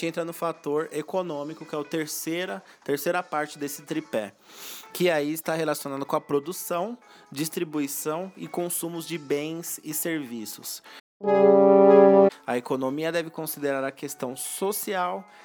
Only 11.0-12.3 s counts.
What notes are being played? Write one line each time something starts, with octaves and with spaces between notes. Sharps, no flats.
C#3 G3 G#4
G#4